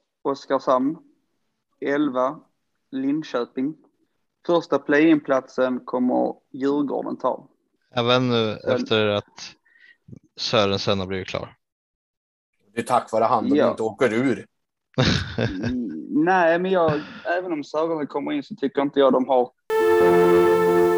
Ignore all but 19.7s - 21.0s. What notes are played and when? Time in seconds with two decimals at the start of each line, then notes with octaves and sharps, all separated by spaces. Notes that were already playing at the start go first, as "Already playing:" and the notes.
Already playing: A4
19.79 F4
20.00 F3
20.22 F4
20.45 F3
20.67 F4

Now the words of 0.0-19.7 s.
Oskarshamn. Elva Linköping. Första play-in-platsen kommer Djurgården ta. Även nu efter att Sörensen har blivit klar. Det är tack vare han de ja. inte åker ur. Mm, nej, men jag, även om Söderberg kommer in så tycker inte jag de har,